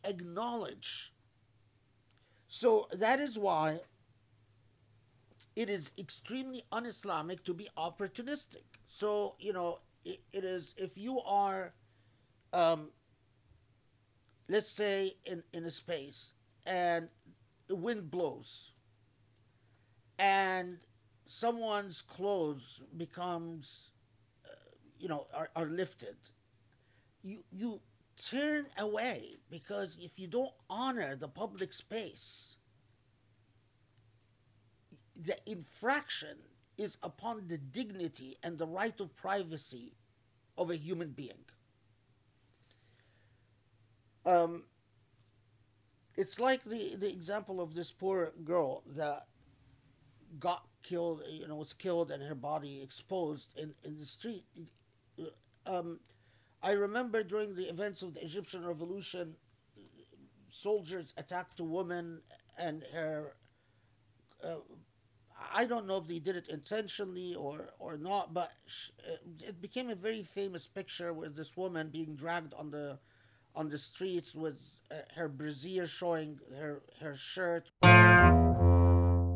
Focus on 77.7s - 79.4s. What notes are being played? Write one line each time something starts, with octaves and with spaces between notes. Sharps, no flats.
A2 F3
E2
F2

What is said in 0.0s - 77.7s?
acknowledge. So that is why it is extremely un Islamic to be opportunistic. So, you know, it, it is, if you are, um, let's say, in, in a space and the wind blows and someone's clothes becomes, uh, you know, are, are lifted, you, you turn away because if you don't honor the public space, the infraction is upon the dignity and the right of privacy of a human being. Um, it's like the, the example of this poor girl that got killed, you know, was killed and her body exposed in, in the street. Um, I remember during the events of the Egyptian Revolution, soldiers attacked a woman and her. Uh, I don't know if they did it intentionally or, or not, but sh- it became a very famous picture with this woman being dragged on the on the streets with uh, her brassiere showing her her shirt